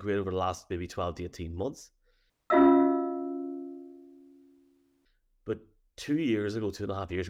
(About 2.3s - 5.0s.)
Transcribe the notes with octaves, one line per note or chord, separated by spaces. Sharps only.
C#4 F4 F#4 D#5 F5 E6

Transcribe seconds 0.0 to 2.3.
great over the last maybe 12 to 18 months,